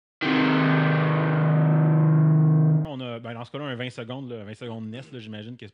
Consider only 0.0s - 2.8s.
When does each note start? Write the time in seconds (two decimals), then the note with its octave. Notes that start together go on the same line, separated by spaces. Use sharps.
0.23 C3 D#3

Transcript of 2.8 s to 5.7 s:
On a, ben, dans ce cas-là, un 20 secondes, là, 20 secondes NES, j'imagine que